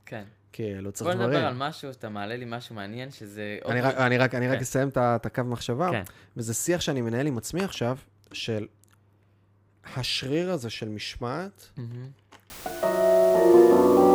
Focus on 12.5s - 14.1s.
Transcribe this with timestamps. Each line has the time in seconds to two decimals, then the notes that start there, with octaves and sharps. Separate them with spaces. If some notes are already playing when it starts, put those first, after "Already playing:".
12.66 F#5
12.83 F#3 D#5 E5
13.34 F3 A#4 D5
13.54 B2 F4
13.70 F#2 B2 D4
13.97 F#3 G4